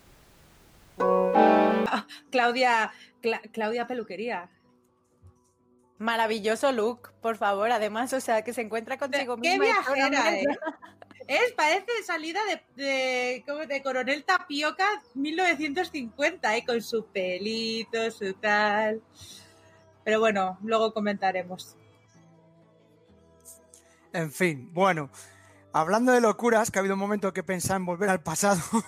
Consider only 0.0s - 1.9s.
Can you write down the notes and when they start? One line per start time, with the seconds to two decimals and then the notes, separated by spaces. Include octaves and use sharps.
1.00 F#3 B4 C#5
1.35 G3 A3 D#4 G5 G#5